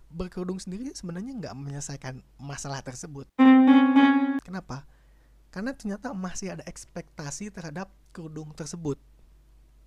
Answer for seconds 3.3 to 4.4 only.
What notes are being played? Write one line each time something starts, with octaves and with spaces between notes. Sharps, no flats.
C4
C#4
C#4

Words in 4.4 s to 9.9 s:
Kenapa? Karena ternyata masih ada ekspektasi terhadap kerudung tersebut.